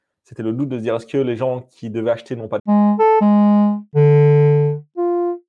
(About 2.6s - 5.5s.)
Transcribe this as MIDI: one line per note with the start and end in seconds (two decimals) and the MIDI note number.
2.68 2.93 56
2.99 3.19 69
3.21 3.76 56
3.96 4.74 50
4.97 5.31 65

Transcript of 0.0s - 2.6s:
c'était le doute de se dire est-ce que les gens qui devaient acheter n'ont pas